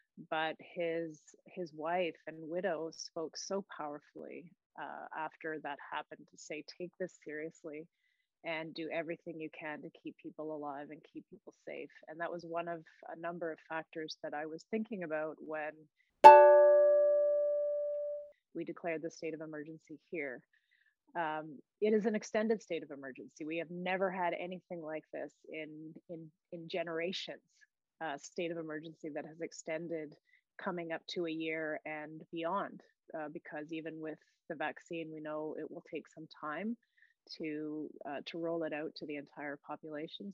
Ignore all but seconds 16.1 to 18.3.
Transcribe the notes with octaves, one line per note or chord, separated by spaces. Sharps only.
F#4 D5 A5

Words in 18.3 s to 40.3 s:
we declared the state of emergency here. Um, it is an extended state of emergency. We have never had anything like this in, in, in generations, uh, state of emergency that has extended coming up to a year and beyond, uh, because even with the vaccine, we know it will take some time to, uh, to roll it out to the entire population.